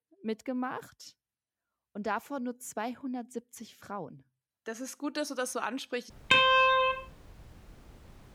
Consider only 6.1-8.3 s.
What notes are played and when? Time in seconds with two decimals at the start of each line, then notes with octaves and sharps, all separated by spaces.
6.31 C5